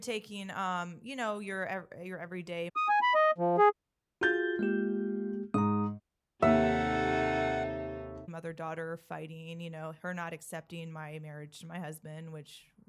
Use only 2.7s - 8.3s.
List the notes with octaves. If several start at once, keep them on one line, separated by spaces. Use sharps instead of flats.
D#6
G#5
B5
D#5
F3
G#4
F4 F#4 G#4 G6 A6
G#3 A#3 G4
G#2 A#5 D#6
D#2 C3 D#4 A4 E5 F#5